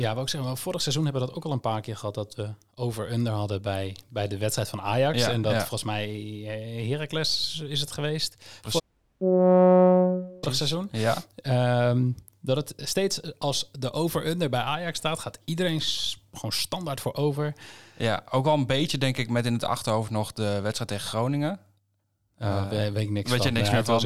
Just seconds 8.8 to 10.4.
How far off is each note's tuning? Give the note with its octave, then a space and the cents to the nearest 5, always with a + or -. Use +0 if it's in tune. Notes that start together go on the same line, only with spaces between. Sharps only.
F#3 -25